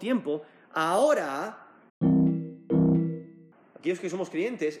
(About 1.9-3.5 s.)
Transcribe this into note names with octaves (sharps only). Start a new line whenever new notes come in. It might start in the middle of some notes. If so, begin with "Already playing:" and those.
E3 G3 C4 E4 A#4
E3 G3 C4 E4 A#4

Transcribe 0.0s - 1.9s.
tiempo, ahora,